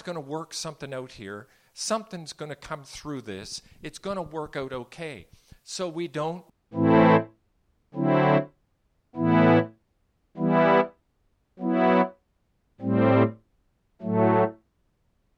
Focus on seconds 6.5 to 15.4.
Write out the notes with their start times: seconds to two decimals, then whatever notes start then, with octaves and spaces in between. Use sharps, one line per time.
6.74 A2 E3 A3 C4 E4
7.94 D3 F#3 C4 E4
9.16 A2 E3 B3 E4
10.37 E3 G3 B3 E4
11.59 F#3 B3 E4
12.81 A2 G3 C4
14.02 A2 F#3 A3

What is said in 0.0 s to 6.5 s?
going to work something out here. Something's going to come through this. It's going to work out okay. So we don't